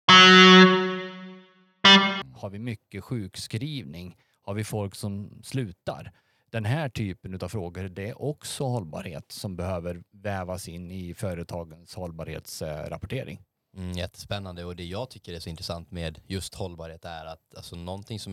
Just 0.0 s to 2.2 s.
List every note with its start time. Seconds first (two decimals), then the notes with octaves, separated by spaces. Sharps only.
0.09 F#3
1.85 G3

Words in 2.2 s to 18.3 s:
Har vi mycket sjukskrivning? Har vi folk som slutar? Den här typen av frågor, det är också hållbarhet som behöver vävas in i företagens hållbarhetsrapportering. Mm, jättespännande. Och det jag tycker är så intressant med just hållbarhet är att alltså, någonting som